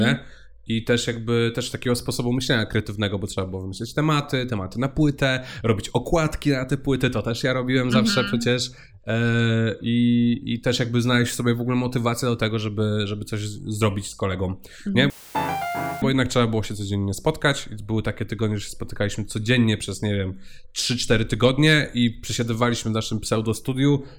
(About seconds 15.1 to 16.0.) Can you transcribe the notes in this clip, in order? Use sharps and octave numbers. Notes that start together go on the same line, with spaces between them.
F2 C#3 E3 A5
G5
F5
F2 C#3 E3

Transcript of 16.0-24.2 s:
bo jednak trzeba było się codziennie spotkać. Były takie tygodnie, że się spotykaliśmy codziennie przez, nie wiem, 3-4 tygodnie i przesiadywaliśmy w naszym pseudo-studiu